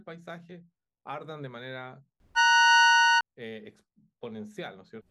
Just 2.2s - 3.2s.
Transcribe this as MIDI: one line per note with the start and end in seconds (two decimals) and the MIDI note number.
2.36 3.18 82
2.36 3.18 90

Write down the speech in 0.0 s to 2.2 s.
paisaje, ardan de manera